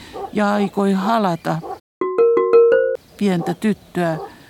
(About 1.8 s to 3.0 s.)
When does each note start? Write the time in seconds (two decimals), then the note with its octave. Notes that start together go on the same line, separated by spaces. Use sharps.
2.01 F#4
2.18 A#4
2.37 F#4
2.53 A#4
2.72 C5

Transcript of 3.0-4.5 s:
pientä tyttöä,